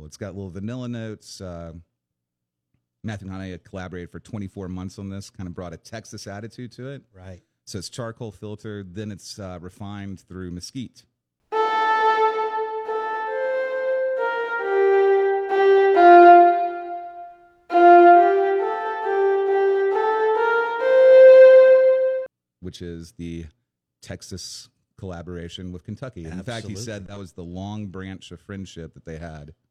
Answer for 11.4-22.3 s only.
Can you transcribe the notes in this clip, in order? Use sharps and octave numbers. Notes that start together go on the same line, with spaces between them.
A4
A4
C5
A#4
G4
G4
F4
F4
G4
A4
G4
G4
A4
A#4
C5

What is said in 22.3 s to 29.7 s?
which is the Texas collaboration with Kentucky. And in fact, he said that was the long branch of friendship that they had.